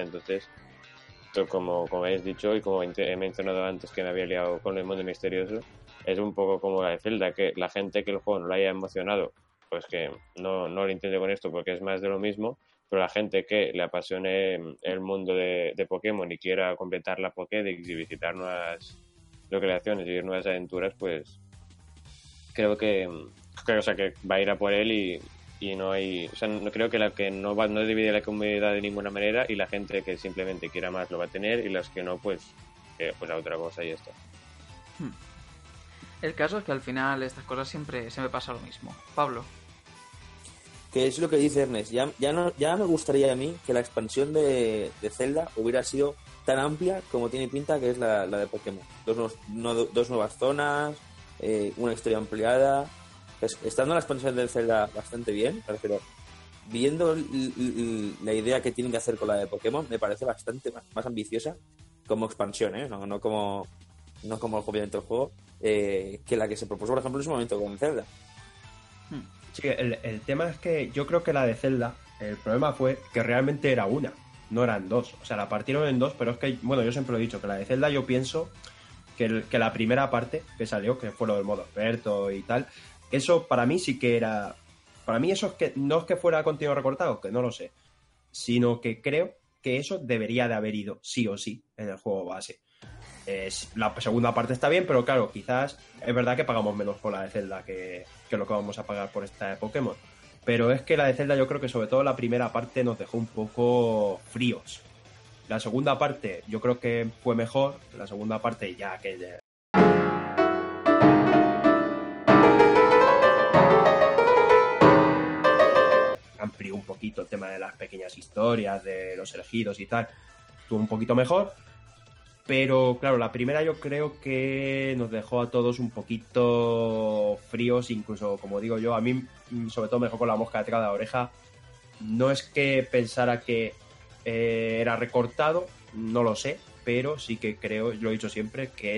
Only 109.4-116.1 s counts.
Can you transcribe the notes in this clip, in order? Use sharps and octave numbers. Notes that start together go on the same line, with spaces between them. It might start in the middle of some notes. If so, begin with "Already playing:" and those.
F#2 D3 F3 G#3
E4 F#4
D4 E4
C#2 C3 D#3 G#3 D#4 F4
F#4
D#4 F4
D4 E4
C2 C3 D#3 G#3 D4 E4
G#4 A#4
G#4 A#4
A4 B4
A4 B4
C5
B4 C#5
C5 D5
C5 D5
E2 C#3 F#3 C#5 D#5
G4 A4
C#5 D#5
C#5 D#5
A#4
B4
G#4 A#4
A4 B4
E2 C3 D#3 G#3 B4 C#5
C5 D5
C#5 D#5
C5 D5
C5 D5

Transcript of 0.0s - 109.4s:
Entonces, como, como habéis dicho y como he mencionado antes que me había liado con el mundo misterioso, es un poco como la de Zelda, que la gente que el juego no lo haya emocionado, pues que no, no lo entiende con esto porque es más de lo mismo, pero la gente que le apasione el mundo de, de Pokémon y quiera completar la Pokédex y visitar nuevas creaciones y nuevas aventuras, pues creo que, creo, o sea, que va a ir a por él y, y no hay, o sea, no creo que la que no va, no divide la comunidad de ninguna manera y la gente que simplemente quiera más lo va a tener y las que no, pues, eh, pues a otra cosa y esto. Hmm. El caso es que al final estas cosas siempre se me pasa lo mismo. Pablo. Que es lo que dice Ernest. Ya, ya, no, ya me gustaría a mí que la expansión de, de Zelda hubiera sido tan amplia como tiene pinta que es la, la de Pokémon. Dos, no, dos nuevas zonas, eh, una historia ampliada. Pues, estando la expansión del Zelda bastante bien, pero viendo la idea que tienen que hacer con la de Pokémon, me parece bastante más, más ambiciosa como expansión, ¿eh? no, no como no como obviamente el juego, eh, que la que se propuso, por ejemplo, en su momento con Zelda. Sí, el, el tema es que yo creo que la de Zelda, el problema fue que realmente era una no eran dos. O sea, la partieron en dos, pero es que, bueno, yo siempre lo he dicho, que la de Zelda yo pienso que, que la primera parte que salió, que fue lo del modo experto y tal, eso para mí sí que era... Para mí eso es que no es que fuera contenido recortado, que no lo sé, sino que creo que eso debería de haber ido sí o sí en el juego base. Eh, la segunda parte está bien, pero claro, quizás es verdad que pagamos menos por la de Zelda que, que lo que vamos a pagar por esta de Pokémon. Pero es que la de Zelda yo creo que sobre todo la primera parte nos dejó un poco fríos. La segunda parte yo creo que fue mejor. La segunda parte ya que